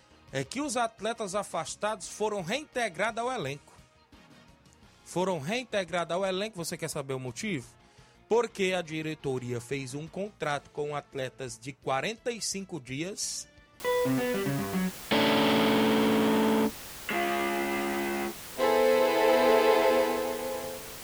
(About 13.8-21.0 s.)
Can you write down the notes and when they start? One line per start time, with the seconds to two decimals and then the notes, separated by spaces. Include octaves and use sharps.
13.85 B4
14.05 C3
14.18 B3
14.34 G3
14.46 C#3
14.59 G2
14.73 F#3
15.12 A3 C#4 D4
17.10 G#3 F4
18.58 B3 E4 G#4 A4 C5